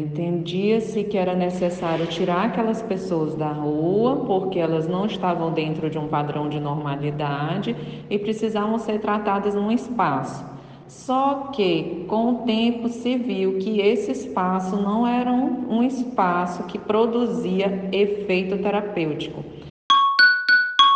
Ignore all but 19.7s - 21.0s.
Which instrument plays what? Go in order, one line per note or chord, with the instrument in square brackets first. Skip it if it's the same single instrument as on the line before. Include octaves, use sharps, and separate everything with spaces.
[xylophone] C#6
F#6
F#6
C#6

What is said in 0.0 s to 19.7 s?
Entendia-se que era necessário tirar aquelas pessoas da rua, porque elas não estavam dentro de um padrão de normalidade e precisavam ser tratadas num espaço. Só que, com o tempo, se viu que esse espaço não era um, um espaço que produzia efeito terapêutico.